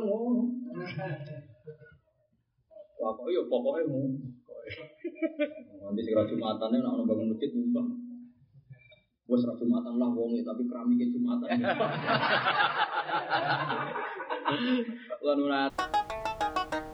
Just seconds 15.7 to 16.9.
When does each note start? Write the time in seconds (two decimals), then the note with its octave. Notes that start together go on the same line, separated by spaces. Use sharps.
15.78 D#3 F#4
15.94 G#4
16.10 A3
16.25 A4
16.41 D#3 G#4
16.56 F#4
16.72 D#3 D#4